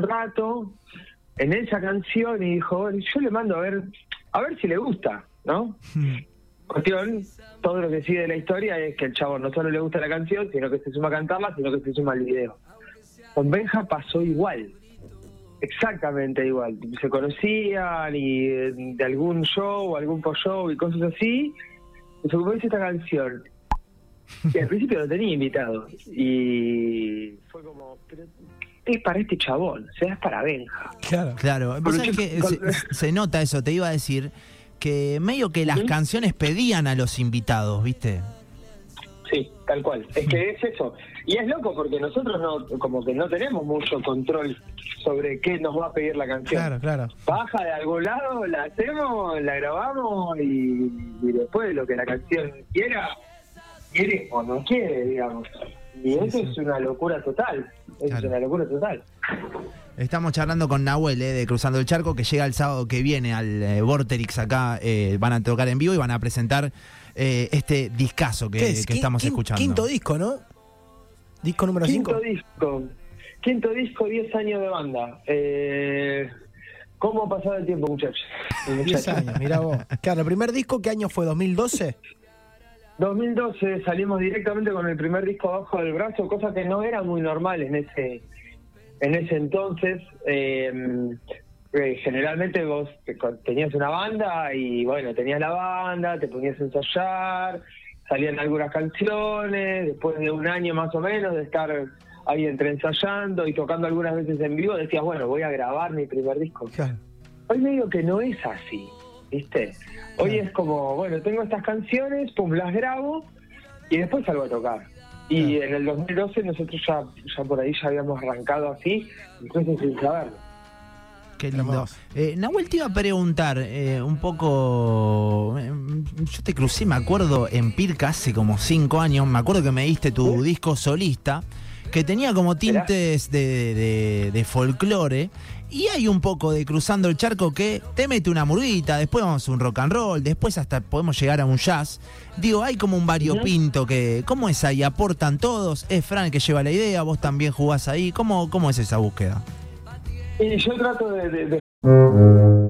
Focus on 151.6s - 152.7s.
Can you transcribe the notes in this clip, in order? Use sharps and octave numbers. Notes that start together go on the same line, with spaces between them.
C3
G#2